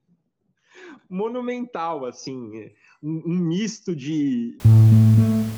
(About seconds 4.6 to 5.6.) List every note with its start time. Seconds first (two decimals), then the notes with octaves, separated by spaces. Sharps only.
4.65 A2
4.92 A3
5.18 A3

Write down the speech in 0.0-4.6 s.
monumental, assim, um, um misto de,